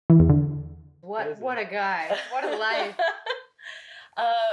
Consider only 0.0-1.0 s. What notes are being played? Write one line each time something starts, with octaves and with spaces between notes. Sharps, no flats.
E3
E2
D3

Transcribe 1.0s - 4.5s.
What crazy. what a guy. What a life. uh,